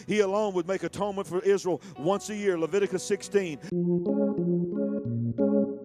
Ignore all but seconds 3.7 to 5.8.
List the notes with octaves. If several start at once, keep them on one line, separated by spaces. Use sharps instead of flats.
F3
G#3 C#4
F3
G#3 C#4
A#2
G#3 C#4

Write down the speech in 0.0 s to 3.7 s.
He alone would make atonement for Israel once a year. Leviticus 16.